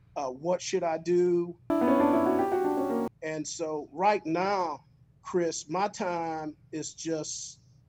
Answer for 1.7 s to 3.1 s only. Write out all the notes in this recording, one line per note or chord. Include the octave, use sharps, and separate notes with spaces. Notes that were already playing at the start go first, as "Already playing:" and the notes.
Already playing: D4 E4
B3
C#4
D4
E4
F#4
G4
F#4
D4
C#4
A#3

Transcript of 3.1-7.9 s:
And so right now, Chris, my time is just